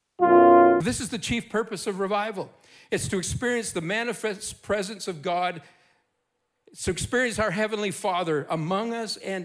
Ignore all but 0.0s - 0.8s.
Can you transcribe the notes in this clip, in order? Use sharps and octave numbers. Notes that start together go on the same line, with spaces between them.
B1 F#2 F4